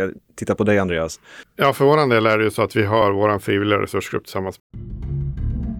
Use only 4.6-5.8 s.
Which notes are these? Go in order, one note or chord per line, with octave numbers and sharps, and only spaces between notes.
A#1
A#1
C#2
C3
D1
B1
A3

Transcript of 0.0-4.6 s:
Jag tittar på dig Andreas. Ja, för vår del är det ju så att vi har vår frivilliga resursgrupp tillsammans